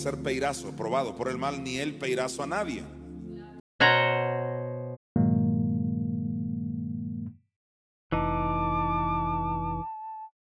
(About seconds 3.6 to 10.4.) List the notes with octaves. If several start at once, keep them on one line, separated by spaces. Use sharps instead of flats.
B2 C5 C#5 F#5 A#5
G2 A#2 D#3 F#3 G#3 A#3
F1 E3 D#4 A5 D6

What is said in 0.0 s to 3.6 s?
ser peirazo, probado por el mal, ni él peirazo a nadie.